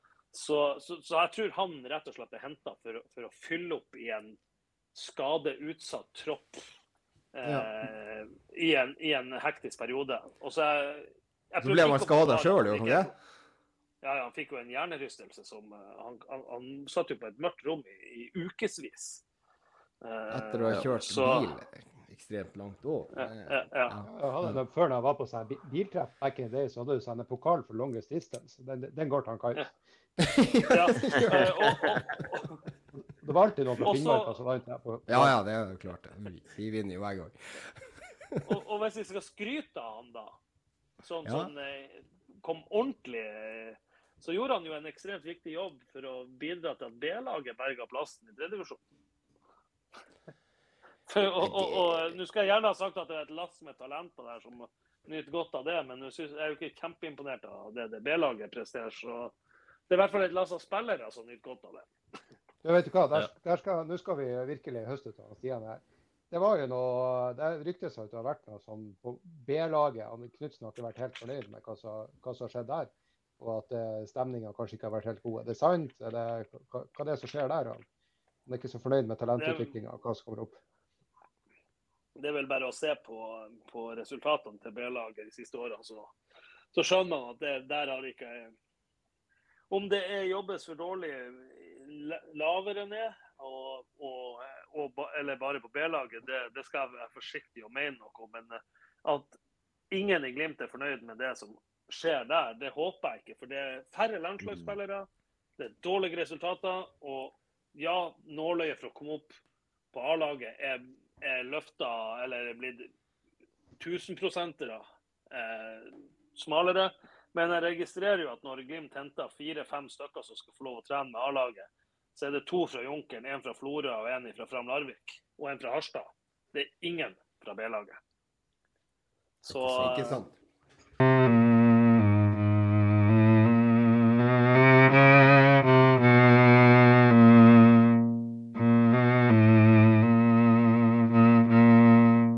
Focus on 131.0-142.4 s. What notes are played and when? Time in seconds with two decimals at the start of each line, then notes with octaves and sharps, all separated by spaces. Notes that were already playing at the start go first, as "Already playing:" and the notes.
Already playing: C3
131.27 A#2
132.00 G#2
132.36 G#2
133.09 A2
133.46 A#2
134.19 B2
134.55 C3
134.92 C#3
135.65 C3
136.01 B2
137.11 A#2
138.57 A#2
138.93 B2
139.30 A2
140.03 A#2
141.12 A#2
141.49 A#2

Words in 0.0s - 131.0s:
så, så, så jeg tror han rett og slett er henta for, for, å fylle opp i en skadeutsatt tropp eh, i, en, i, en, hektisk periode. Og så jeg, jeg så ble han skada sjøl, gjorde han det? Ja, han fikk jo en hjernerystelse som eh, Han, han, han satt jo på et mørkt rom i, i ukevis. Eh, Etter å ha kjørt så, bil ekstremt langt òg. Ja, ja, ja. Før jeg var på seg biltreff back in the day, så hadde du sånn en pokal for longest distance. Den, den går til han Kai. Ja. Eh, det var alltid noen fra Finnmark som vant. På, Ja, ja, det er jo klart. Vi vinner jo hver gang. og, og, hvis vi skal skryte av han, da, sånn, ja. sånn eh, kom ordentlig Så gjorde han jo en ekstremt viktig jobb for å bidra til at B-laget berga plassen i tredjedivisjon. og, og, og nå skal jeg gjerne ha sagt at det er et lass med talenter der som nyter godt av det, men jeg er jo ikke kjempeimponert av det det B-laget presterer. Så det er i hvert fall et lass av spillere som nyter godt av det. Du vet du hva, der, der skal, Nå skal vi virkelig høste av Stian her. Det var jo noe, det ryktes at det har vært noe sånn på B-laget. Knutsen har ikke vært helt fornøyd med hva som, hva som har skjedd der. Og at eh, stemninga kanskje ikke har vært helt god. Er det sant? Er det, hva, hva er det som skjer der? Han er ikke så fornøyd med talentutviklinga hva som kommer opp? Det er vel bare å se på, på resultatene til B-laget de siste årene, så, så, skjønner man at det, der har ikke Om det er jobbes for dårlig lavere ned, og, og, og, eller bare på B-laget, det, det, skal jeg være forsiktig å mene noe om. Men eh, at ingen i Glimt er fornøyd med det som skjer der, det håper jeg ikke. For det er færre landslagsspillere, det er dårlige resultater. Og ja, nåløyet for å komme opp på A-laget er, er løfta eller er blitt tusenprosentere eh, smalere. Men jeg registrerer jo at når Glimt henter fire-fem stykker som skal få lov å trene med A-laget, så er det to fra Junkeren, en fra Florø og en fra Fram Larvik. Og en fra Harstad. Det er ingen fra B-laget. Så Ikke sant.